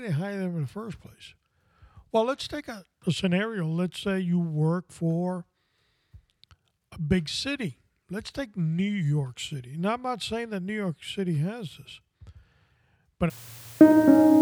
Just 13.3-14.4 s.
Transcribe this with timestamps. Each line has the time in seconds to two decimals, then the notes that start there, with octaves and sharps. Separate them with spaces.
13.81 D#4
14.08 C#4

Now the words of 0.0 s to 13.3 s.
they hire them in the first place? Well, let's take a, a scenario. Let's say you work for a big city. Let's take New York City. Now, I'm not saying that New York City has this, but